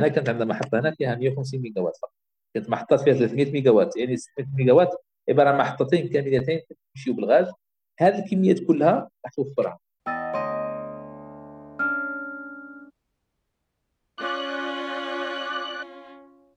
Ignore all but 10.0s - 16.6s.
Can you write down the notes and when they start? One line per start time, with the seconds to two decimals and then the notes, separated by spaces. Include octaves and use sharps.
10.06 E2 D#5 G5 E6 A6
10.33 D2 C#5 D#5 C6
11.79 C#4 D4 F6
14.18 C#4 F4 D5 F#6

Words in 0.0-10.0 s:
هنا كانت عندنا محطة هنا فيها 150 ميجا وات فقط. كانت محطات فيها 300 ميجا وات يعني 600 ميجا وات عبارة عن محطتين كاملتين يمشيو بالغاز. هذه الكميات كلها راح توفرها.